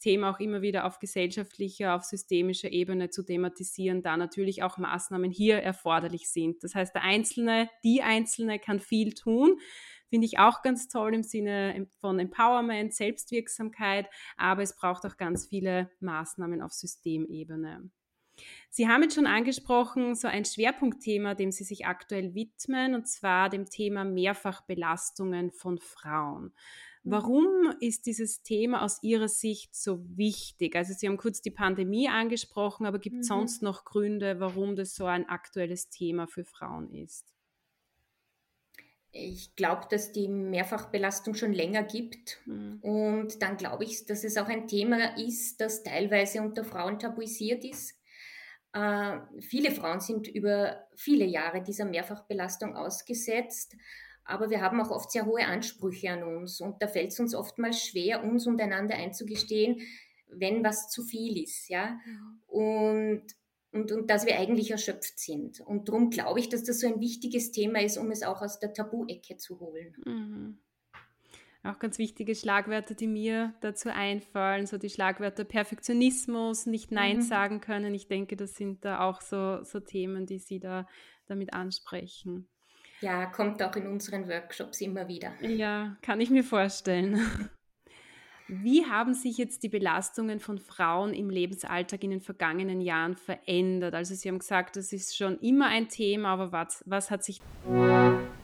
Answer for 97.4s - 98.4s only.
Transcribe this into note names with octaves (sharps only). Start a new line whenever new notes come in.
B2 F#3 B3 F#4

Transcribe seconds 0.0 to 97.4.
Thema auch immer wieder auf gesellschaftlicher, auf systemischer Ebene zu thematisieren, da natürlich auch Maßnahmen hier erforderlich sind. Das heißt, der Einzelne, die Einzelne kann viel tun. Finde ich auch ganz toll im Sinne von Empowerment, Selbstwirksamkeit, aber es braucht auch ganz viele Maßnahmen auf Systemebene. Sie haben jetzt schon angesprochen, so ein Schwerpunktthema, dem Sie sich aktuell widmen, und zwar dem Thema Mehrfachbelastungen von Frauen. Mhm. Warum ist dieses Thema aus Ihrer Sicht so wichtig? Also Sie haben kurz die Pandemie angesprochen, aber gibt es mhm. sonst noch Gründe, warum das so ein aktuelles Thema für Frauen ist? Ich glaube, dass die Mehrfachbelastung schon länger gibt. Mhm. Und dann glaube ich, dass es auch ein Thema ist, das teilweise unter Frauen tabuisiert ist. Äh, viele Frauen sind über viele Jahre dieser Mehrfachbelastung ausgesetzt, aber wir haben auch oft sehr hohe Ansprüche an uns und da fällt es uns oftmals schwer, uns und einander einzugestehen, wenn was zu viel ist, ja. Und, und, und dass wir eigentlich erschöpft sind. Und darum glaube ich, dass das so ein wichtiges Thema ist, um es auch aus der Tabu-Ecke zu holen. Mhm. Auch ganz wichtige Schlagwörter, die mir dazu einfallen, so die Schlagwörter Perfektionismus, nicht Nein mhm. sagen können. Ich denke, das sind da auch so, so Themen, die Sie da damit ansprechen. Ja, kommt auch in unseren Workshops immer wieder. Ja, kann ich mir vorstellen. Wie haben sich jetzt die Belastungen von Frauen im Lebensalltag in den vergangenen Jahren verändert? Also Sie haben gesagt, das ist schon immer ein Thema, aber was, was hat sich